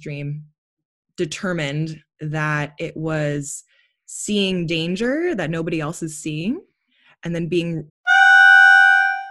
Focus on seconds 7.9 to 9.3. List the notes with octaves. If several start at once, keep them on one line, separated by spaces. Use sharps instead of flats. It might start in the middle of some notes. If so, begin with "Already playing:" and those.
F#5 G5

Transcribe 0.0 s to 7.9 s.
dream determined that it was seeing danger that nobody else is seeing and then being